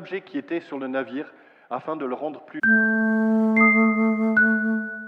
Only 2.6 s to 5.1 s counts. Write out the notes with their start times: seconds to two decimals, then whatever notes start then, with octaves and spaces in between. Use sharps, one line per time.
2.63 A3 G6
3.57 D#6 C7
4.37 F#6